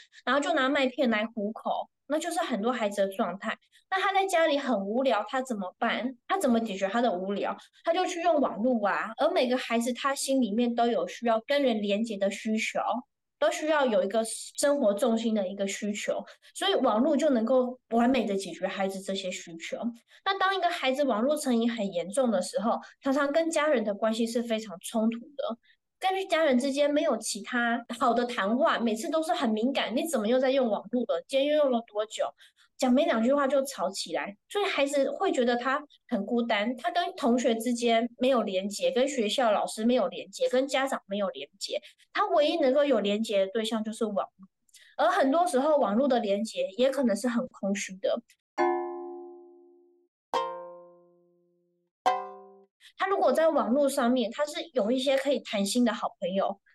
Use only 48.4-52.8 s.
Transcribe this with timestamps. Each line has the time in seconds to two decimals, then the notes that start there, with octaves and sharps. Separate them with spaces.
48.58 C#4 F4 D#5 F#5 G#5 C6
50.34 F3 A#4 C5
52.06 G3 C5 F#5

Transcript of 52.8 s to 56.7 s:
他如果在网络上面，他是有一些可以谈心的好朋友。